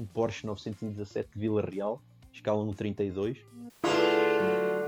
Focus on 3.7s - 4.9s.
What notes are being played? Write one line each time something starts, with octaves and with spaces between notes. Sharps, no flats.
D3 A3 E4 F4 G#4 B4
F#3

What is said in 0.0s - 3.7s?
um Porsche 917 de Vila Real, escala 1.32,